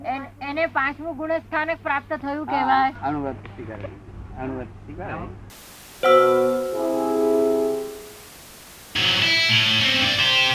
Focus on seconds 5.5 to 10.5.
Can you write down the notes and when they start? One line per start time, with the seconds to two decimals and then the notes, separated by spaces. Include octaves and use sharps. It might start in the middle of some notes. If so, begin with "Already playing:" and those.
6.03 B2 B3 F#4 C5 F#5 E6
6.74 C3 E4 G#4
8.96 G#2 F#3
9.22 E4
9.49 A2
9.81 C4 C#4
10.02 G2 D5
10.19 G4 C5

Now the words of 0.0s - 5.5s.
એને પાંચમું ગુણસ્થાનક પ્રાપ્ત થયું કેવાય અણુવ્રત સ્વીકારે. અણુવ્રત સ્વીકારે.